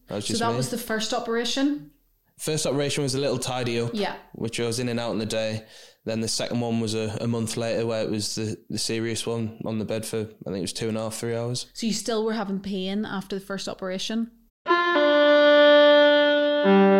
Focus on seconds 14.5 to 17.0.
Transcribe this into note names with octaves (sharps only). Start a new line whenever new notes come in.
F4
D4
G3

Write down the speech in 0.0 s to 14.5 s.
I was So that me. was the first operation. First operation was a little tidy up, Yeah. which I was in and out in the day. Then the second one was a, a month later, where it was the, the serious one on the bed for I think it was two and a half, three hours. So you still were having pain after the first operation.